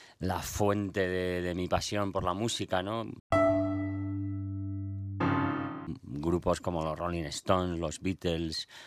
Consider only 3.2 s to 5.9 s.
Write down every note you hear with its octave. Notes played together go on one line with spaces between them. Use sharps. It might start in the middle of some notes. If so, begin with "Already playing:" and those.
G2 D4 E5
G#1 C#3 F3